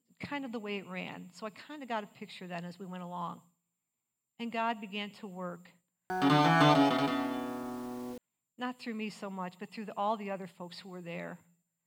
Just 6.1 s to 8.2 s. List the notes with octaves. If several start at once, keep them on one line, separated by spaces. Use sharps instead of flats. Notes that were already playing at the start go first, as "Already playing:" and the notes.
Already playing: F#3
C#3
D3
E3
D3
C#3
B2
C#3
B2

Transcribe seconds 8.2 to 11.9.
not through me so much, but through the, all the other folks who were there.